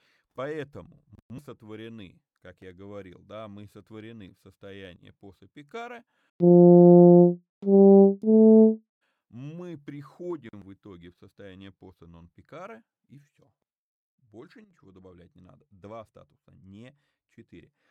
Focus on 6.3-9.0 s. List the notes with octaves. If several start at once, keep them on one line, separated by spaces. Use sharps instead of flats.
F3
G3
A3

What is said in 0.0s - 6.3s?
Поэтому мы сотворены, как я говорил, да, мы сотворены в состоянии поса пикара,